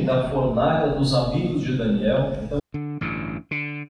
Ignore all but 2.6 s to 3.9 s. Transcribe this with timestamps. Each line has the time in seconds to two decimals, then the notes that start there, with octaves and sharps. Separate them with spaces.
2.74 D3
3.01 A1 G2 D3
3.51 D3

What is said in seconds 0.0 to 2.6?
da fornalha dos amigos de Daniel. Então